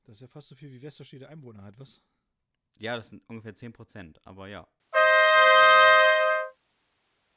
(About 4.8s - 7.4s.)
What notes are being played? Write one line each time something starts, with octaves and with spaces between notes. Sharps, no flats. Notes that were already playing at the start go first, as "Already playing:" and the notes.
C5 D#5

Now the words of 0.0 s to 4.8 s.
Das ist ja fast so viel wie Westerstede Einwohner hat, was? Ja, das sind ungefähr 10 Prozent, aber ja.